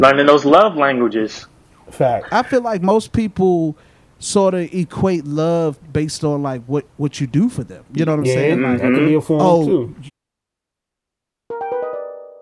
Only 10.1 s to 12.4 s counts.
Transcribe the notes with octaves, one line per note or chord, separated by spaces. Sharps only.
A#4
G5
B4
D#5
D5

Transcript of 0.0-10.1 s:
Learning those love languages. Fact. I feel like most people sort of equate love based on like what what you do for them. You know what I'm Yeah, saying? that Like, could be a form oh, too.